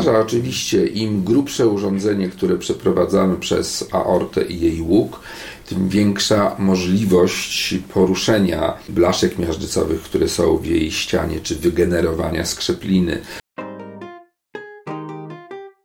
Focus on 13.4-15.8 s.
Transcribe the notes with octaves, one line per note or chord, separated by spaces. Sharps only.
G#2 G3 C4 D#4 C5
A#4
F4
G#4
D#3 G#3 D#4 G4
G4
F4
G4